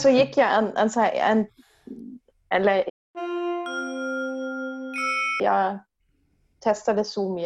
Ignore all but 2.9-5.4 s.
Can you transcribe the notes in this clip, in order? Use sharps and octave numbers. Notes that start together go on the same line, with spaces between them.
F4
C4 F6
E6 C#7 D#7